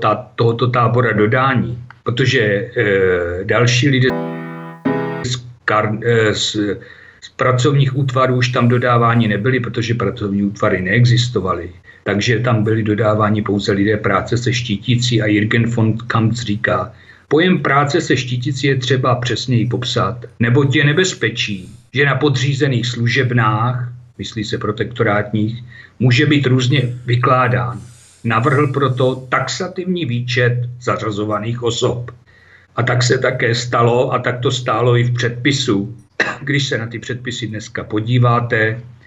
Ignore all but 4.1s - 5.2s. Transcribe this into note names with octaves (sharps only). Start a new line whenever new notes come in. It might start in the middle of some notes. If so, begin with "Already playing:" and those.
Already playing: E3 G3 B3
C3 E3 G#3